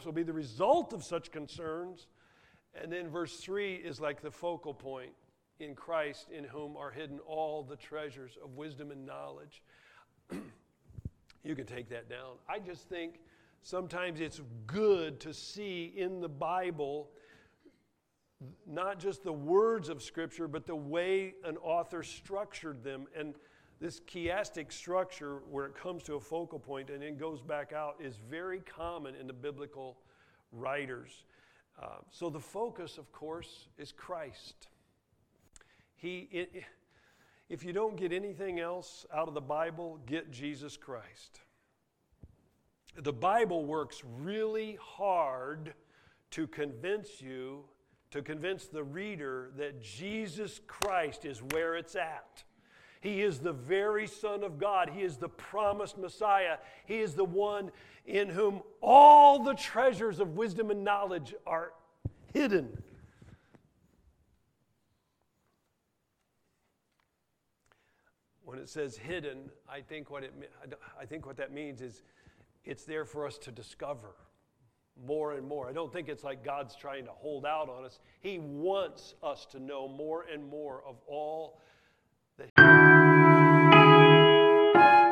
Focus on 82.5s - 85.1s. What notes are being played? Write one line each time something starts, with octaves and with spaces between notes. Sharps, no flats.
D3 D#3 E4 F#4 G6
G#4
F4 D5 G#5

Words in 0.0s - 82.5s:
will be the result of such concerns. And then verse 3 is like the focal point in Christ, in whom are hidden all the treasures of wisdom and knowledge. you can take that down. I just think sometimes it's good to see in the Bible not just the words of Scripture, but the way an author structured them. And this chiastic structure, where it comes to a focal point and then goes back out, is very common in the biblical writers. Uh, so the focus, of course, is Christ. He, it, if you don't get anything else out of the Bible, get Jesus Christ. The Bible works really hard to convince you, to convince the reader that Jesus Christ is where it's at. He is the very Son of God. He is the promised Messiah. He is the one in whom all the treasures of wisdom and knowledge are hidden. When it says hidden, I think what, it, I think what that means is it's there for us to discover more and more. I don't think it's like God's trying to hold out on us. He wants us to know more and more of all that